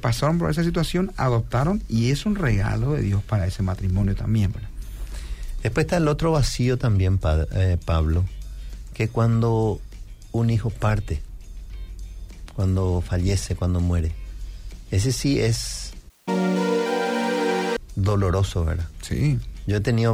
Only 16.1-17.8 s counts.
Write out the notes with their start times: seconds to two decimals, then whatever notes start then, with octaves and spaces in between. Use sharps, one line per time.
16.27 F#3 A#3 D4 A#4
16.56 B4
16.86 G5
17.14 A#5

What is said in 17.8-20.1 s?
doloroso, ¿verdad? Sí. Yo he tenido